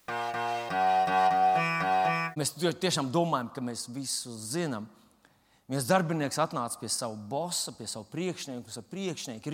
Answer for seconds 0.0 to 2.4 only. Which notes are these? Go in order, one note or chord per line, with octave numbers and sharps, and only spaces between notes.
A#2
A#2
F#2
F#2
F#2
E3
F#2
E3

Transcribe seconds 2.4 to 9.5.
mēs tiešām domājam, ka mēs visu zinām? Viens darbinieks atnāca pie sava bosa, pie sava priekšnieka, pie sava priekšnieka.